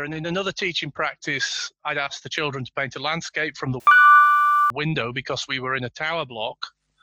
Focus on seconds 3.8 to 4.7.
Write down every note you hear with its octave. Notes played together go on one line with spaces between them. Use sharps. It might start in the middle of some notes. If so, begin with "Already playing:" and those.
D6 F#6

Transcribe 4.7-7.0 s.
window because we were in a tower block,